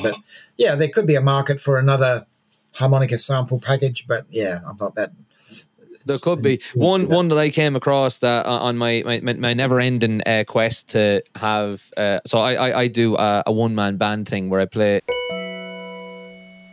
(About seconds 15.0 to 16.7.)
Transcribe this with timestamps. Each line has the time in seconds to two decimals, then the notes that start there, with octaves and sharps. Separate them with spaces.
15.09 B4 C#7 F#7
15.30 F#3 E5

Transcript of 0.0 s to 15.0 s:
But yeah, there could be a market for another harmonica sample package. But yeah, I'm not that. There could be one one that I came across that uh, on my my, my- my never ending uh, quest to have. Uh, so I I, I do a, a one man band thing where I play.